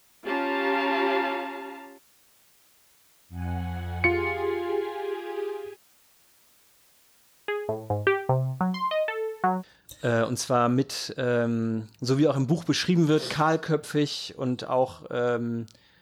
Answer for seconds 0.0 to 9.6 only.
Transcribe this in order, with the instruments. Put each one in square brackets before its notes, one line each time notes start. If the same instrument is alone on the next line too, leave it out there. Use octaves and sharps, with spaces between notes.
[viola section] C#4 F4 G4 F5 A5 A#5
[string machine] F2 F#5 G#5
[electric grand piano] F4 C#7 [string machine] G4 G#4 G#5
[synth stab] G#4
A2
G#2
G4
C3
F#3
C6
D#5
A4
F#3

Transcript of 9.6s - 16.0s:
Äh, und zwar mit, ähm, so wie auch im Buch beschrieben wird, kahlköpfig und auch ähm,